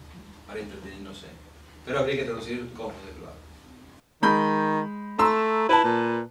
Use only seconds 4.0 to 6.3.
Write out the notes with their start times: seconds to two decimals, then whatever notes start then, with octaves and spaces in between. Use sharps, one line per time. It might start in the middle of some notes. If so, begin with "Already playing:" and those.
4.22 D#3 G#3 B5 G6
5.19 A3 A#5 C6 E6
5.69 E4 B4 A5
5.84 A#2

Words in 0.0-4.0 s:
para entretenerse. Pero habría que traducir cómo de lo